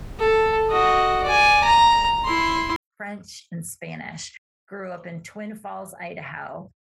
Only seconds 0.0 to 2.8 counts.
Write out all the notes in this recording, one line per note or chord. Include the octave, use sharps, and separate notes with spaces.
A4
F#4 D#5
D5 G#5
A#5
E4 C6